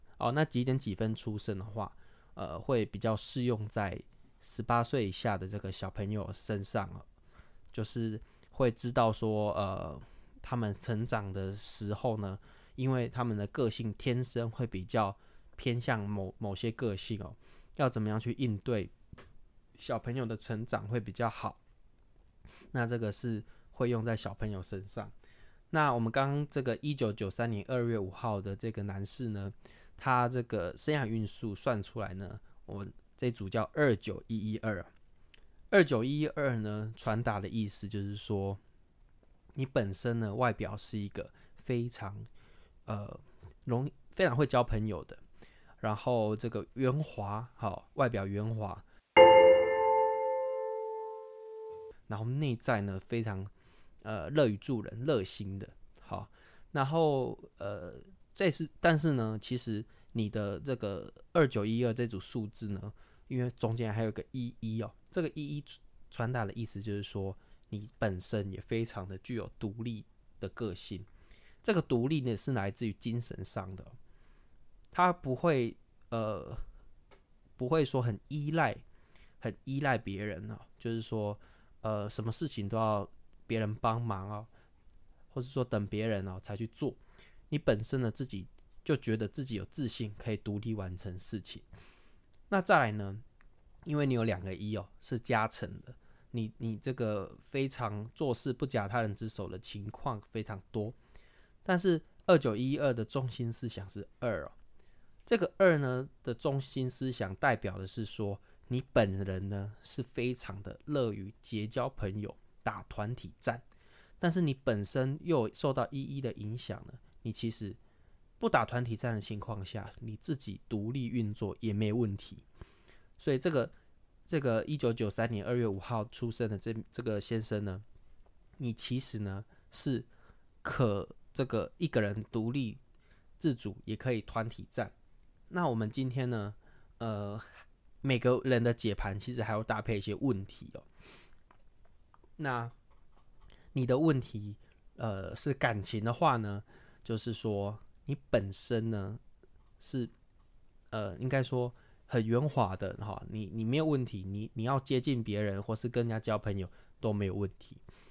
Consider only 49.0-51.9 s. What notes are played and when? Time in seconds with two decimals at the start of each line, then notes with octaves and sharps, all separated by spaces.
49.17 A4 C5 A5 C7 F7